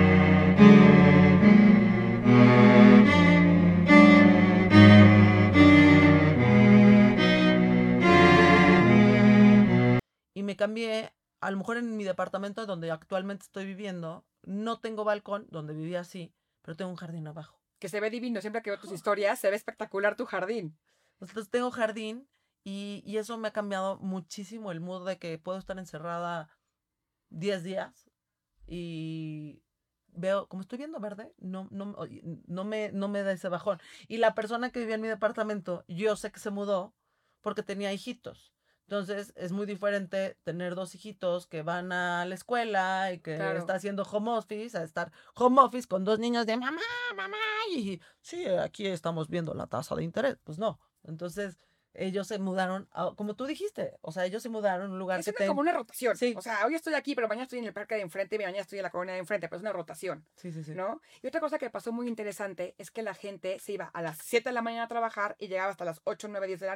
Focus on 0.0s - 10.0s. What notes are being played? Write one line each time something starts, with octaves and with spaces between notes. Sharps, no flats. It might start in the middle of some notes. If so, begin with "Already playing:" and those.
Already playing: F#2 D#3 F#3
F#2 D3 F#3 G#3
A#2 F#3 G#3
B2 G#3
F#2 F3 G#3 D4
G#2 F#3 D4
G#2 F#3 D#4
F#2 D#3 F#3 D4
B2 G#3
B2 F#3 D#4
F2 D3 F#3 F4
B2 G#3
B2 F#3